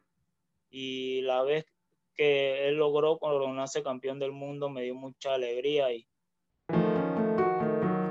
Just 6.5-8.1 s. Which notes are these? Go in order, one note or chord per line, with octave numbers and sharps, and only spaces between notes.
E3
D#3 F3 A3
C#4
A3
F#4
D#3 A3
D#3 F#3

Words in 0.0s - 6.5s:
Y la vez que él logró coronarse campeón del mundo me dio mucha alegría y,